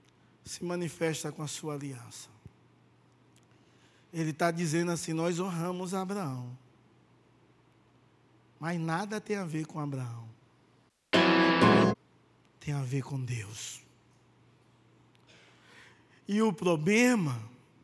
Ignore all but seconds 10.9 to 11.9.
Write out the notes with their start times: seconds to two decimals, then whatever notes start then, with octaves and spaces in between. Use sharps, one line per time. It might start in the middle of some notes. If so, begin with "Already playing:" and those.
11.14 F2 E3 F#3 E4
11.61 D#1 D2 F#3 G#3 C6